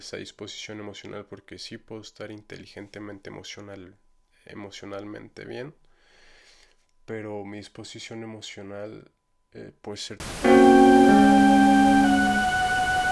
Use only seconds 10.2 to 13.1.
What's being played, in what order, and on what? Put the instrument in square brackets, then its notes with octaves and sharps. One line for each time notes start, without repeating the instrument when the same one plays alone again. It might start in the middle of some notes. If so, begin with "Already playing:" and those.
[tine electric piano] A#3 C4 F#4 [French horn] C#4 [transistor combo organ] G5
[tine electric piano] G#3
[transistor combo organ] F#5